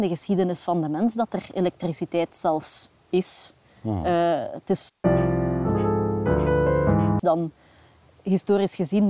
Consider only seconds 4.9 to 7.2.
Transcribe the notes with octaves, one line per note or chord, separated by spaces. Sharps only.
C2 C3 F3 D5
G#2 F3 A4
G#4
A4
D2 D3 F3 B4
B4
C5
G#2 E3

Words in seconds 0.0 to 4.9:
de geschiedenis van de mens dat er elektriciteit zelfs is. Eh, het is